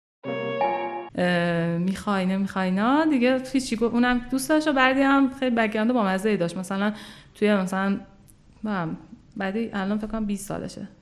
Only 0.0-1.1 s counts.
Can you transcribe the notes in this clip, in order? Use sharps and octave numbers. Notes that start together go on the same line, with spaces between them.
C3 G3 A#3 C#5
F4 G#5 A#5